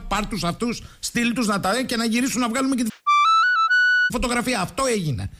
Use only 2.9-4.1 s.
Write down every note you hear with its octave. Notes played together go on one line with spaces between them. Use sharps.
D6
E6
F#6
E6
F#6